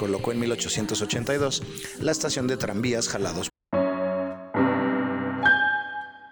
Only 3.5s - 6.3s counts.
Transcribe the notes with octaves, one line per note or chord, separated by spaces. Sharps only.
F#2 C#4
B1 G2 C3
G#5 G6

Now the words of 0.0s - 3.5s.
colocó en 1882 la estación de tranvías jalados